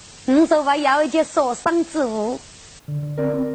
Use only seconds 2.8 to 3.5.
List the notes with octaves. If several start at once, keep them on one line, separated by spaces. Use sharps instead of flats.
D3
D3
C4 A#4 D5
C4